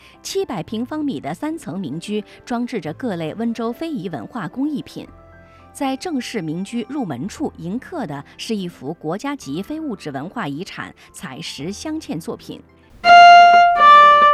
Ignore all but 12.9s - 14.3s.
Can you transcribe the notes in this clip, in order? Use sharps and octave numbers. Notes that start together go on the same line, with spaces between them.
F5
D5